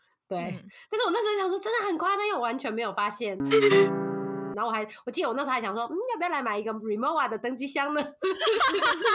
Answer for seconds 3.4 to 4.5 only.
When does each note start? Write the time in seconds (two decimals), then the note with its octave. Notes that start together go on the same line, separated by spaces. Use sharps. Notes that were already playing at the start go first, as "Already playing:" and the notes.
Already playing: C#3
3.51 A4
3.61 G#4
3.70 E3 G3 G4